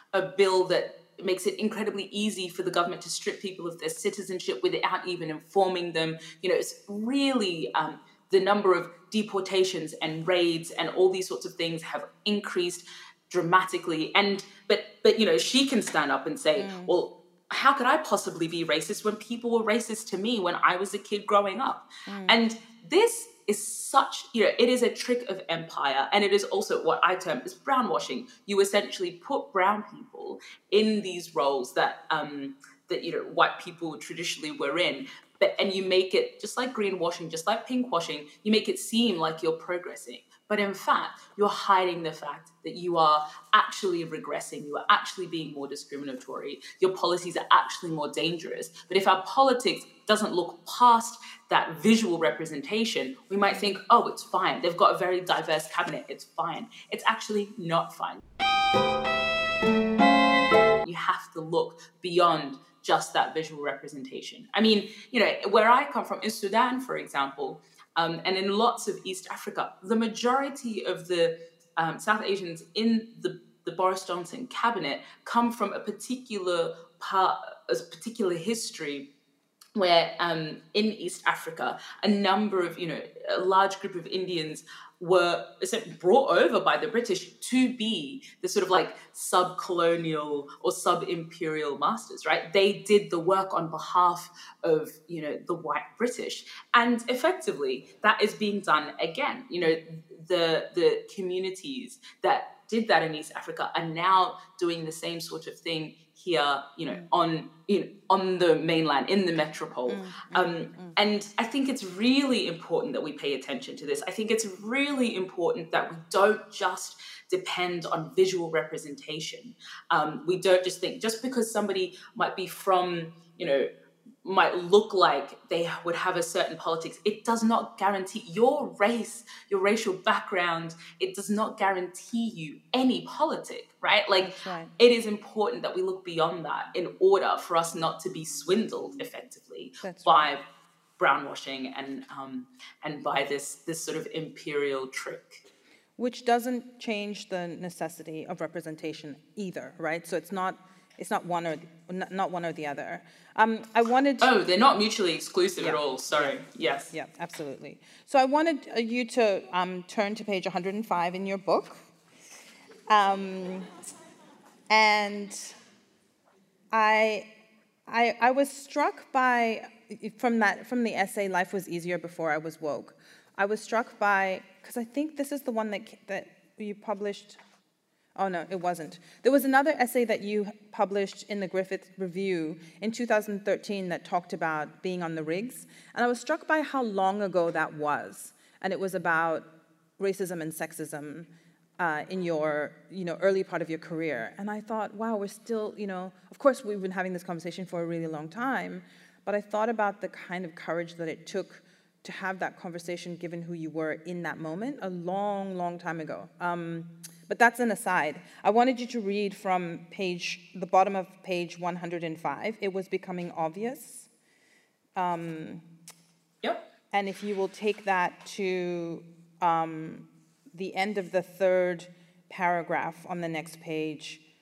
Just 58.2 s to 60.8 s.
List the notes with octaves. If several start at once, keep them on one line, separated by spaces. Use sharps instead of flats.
G5 D#6
D2 B2 G4 B4 C5
E5
F#3 A3 A4
C#4 C5 F5 G#5 B6
D#2 A4 C#5 E5 G#5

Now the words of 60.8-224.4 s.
You have to look beyond just that visual representation. I mean, you know, where I come from in Sudan, for example, um, and in lots of East Africa, the majority of the um, South Asians in the, the Boris Johnson cabinet come from a particular part, a particular history where um, in East Africa, a number of, you know, a large group of Indians were brought over by the British to be the sort of like sub colonial or sub imperial masters, right? They did the work on behalf of, you know, the white British. And effectively, that is being done again. You know, the, the communities that did that in East Africa are now doing the same sort of thing here, you know, mm. on you know, on the mainland in the metropole. Mm, mm, um, mm, and I think it's really important that we pay attention to this. I think it's really important that we don't just depend on visual representation. Um, we don't just think just because somebody might be from you know might look like they would have a certain politics it does not guarantee your race your racial background it does not guarantee you any politic right like right. it is important that we look beyond that in order for us not to be swindled effectively That's by right. brownwashing and um, and by this this sort of imperial trick which doesn't change the necessity of representation either right so it's not it's not one or not one or the other. Um, I wanted. To, oh, they're not mutually exclusive yeah. at all. Sorry. Yes. Yeah, absolutely. So I wanted uh, you to um, turn to page 105 in your book, um, and I, I, I was struck by from that from the essay "Life Was Easier Before I Was Woke." I was struck by because I think this is the one that that you published Oh, no, it wasn't. There was another essay that you published in the Griffith Review in 2013 that talked about being on the rigs. And I was struck by how long ago that was. And it was about racism and sexism uh, in your you know, early part of your career. And I thought, wow, we're still, you know, of course, we've been having this conversation for a really long time. But I thought about the kind of courage that it took to have that conversation given who you were in that moment a long, long time ago. Um, but that's an aside. I wanted you to read from page, the bottom of page 105. It was becoming obvious. Um, yep. And if you will take that to um, the end of the third paragraph on the next page,